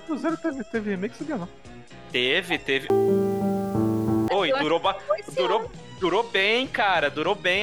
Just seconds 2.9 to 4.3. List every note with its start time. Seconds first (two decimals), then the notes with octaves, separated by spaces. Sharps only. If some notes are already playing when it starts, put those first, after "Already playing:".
Already playing: A2 G4
3.08 G3
3.41 G3
3.74 A2
4.08 A2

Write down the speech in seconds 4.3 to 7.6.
Oi, durou, durou, durou bem, cara. Durou bem.